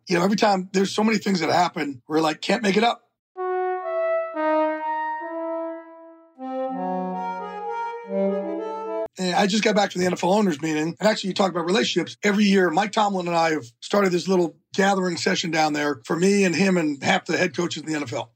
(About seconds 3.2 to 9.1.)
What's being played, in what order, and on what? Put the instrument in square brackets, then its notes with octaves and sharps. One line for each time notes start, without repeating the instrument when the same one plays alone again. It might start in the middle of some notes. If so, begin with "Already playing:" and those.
[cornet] F#4
E5
D#4
A#5
E4
[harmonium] C4
F#3
A#4
G#4
A#4
G3
G#4
E4
A4
E4